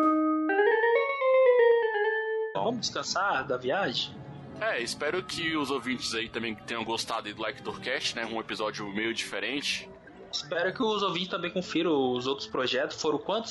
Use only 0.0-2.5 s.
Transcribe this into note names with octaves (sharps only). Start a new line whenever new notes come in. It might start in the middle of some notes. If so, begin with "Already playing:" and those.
Already playing: D#4
G4
G#4
A#4
A4
A#4
C#5
C#5
C5
C5
B4
A#4
A#4
A4
G#4
A4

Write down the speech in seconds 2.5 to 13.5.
bom. Vamos descansar da viagem? É, espero que os ouvintes aí também tenham gostado aí do Like Tourcast, né? Um episódio meio diferente. Espero que os ouvintes também confiram os outros projetos. Foram quantos?